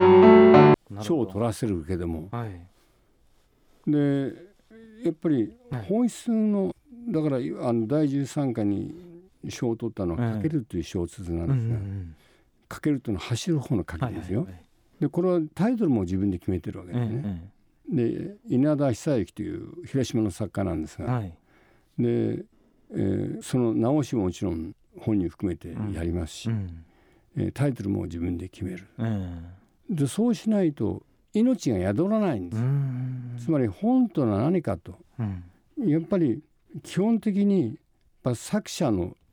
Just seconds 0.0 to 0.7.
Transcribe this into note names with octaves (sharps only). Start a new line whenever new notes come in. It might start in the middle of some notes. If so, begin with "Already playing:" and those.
Already playing: G2 F#3
A3
D3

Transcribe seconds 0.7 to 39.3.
賞を取らせるけども。はい。でやっぱりはい。本質の だからあの第13回に 賞を取ったのは「うん。かける」という小説なうんんですがうん「かける」というのは走る方の書きはいですよ。でこれはタイトルも自分で決めてるわけうんですね。で稲田久之という広島の作家なんですが、で、えーその直しももちろん本人含めてやりますし、うん。えータイトルも自分で決める。うん。でそうしないと命が宿らないんでうす。ん。つまり本とは何かと。うん。やっぱり基本的にやっぱ作者の